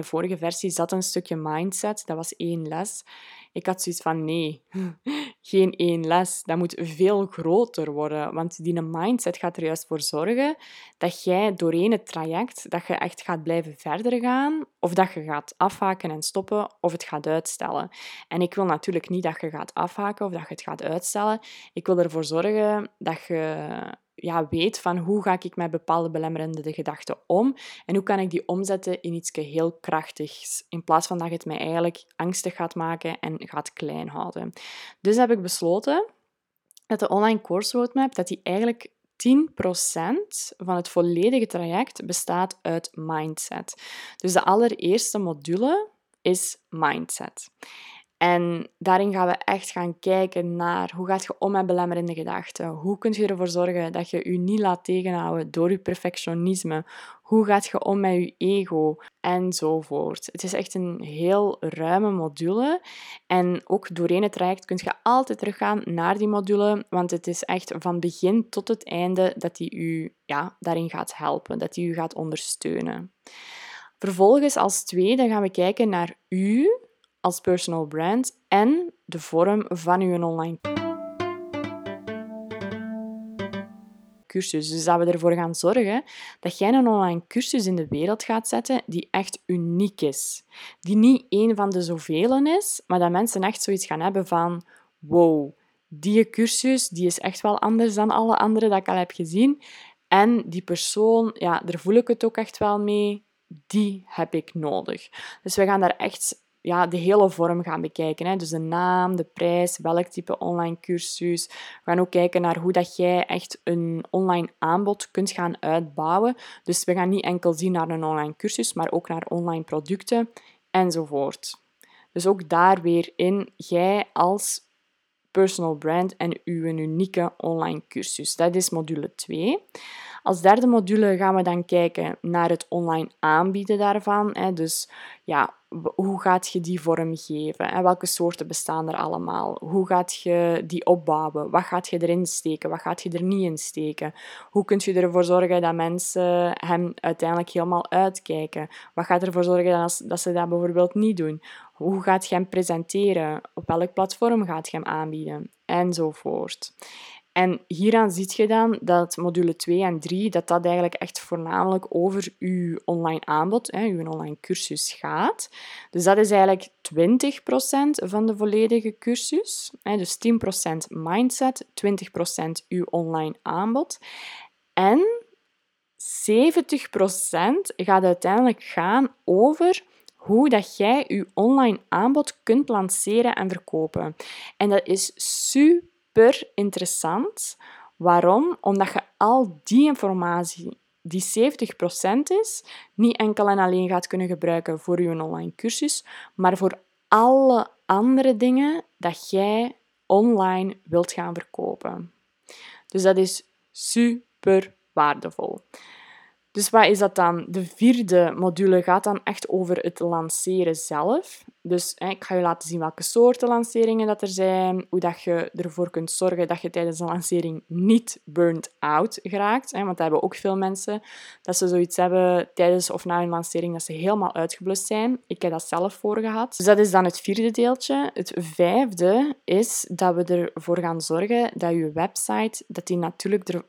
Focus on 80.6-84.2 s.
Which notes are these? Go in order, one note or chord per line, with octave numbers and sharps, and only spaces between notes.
D4
E4
F4
D4
E4
G3
A3
A3
G3
A3
G3
G3